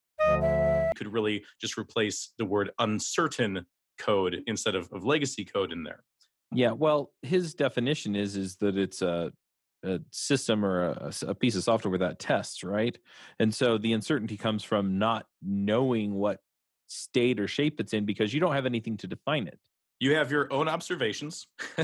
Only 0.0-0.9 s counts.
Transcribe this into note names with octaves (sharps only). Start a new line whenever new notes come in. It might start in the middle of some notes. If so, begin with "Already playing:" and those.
D2 D3 F3 D#5
E5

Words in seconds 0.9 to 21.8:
could really just replace the word uncertain code instead of, of legacy code in there. Yeah. Well, his definition is is that it's a a system or a, a, piece of software without tests, right? And so the uncertainty comes from not knowing what state or shape it's in because you don't have anything to define it. You have your own observations,